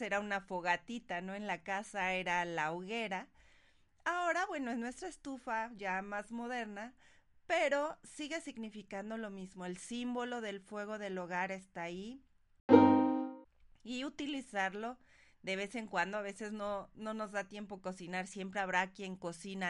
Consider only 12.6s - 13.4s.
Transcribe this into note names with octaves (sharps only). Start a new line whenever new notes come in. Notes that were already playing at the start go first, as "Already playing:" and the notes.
C4 D#4 A#4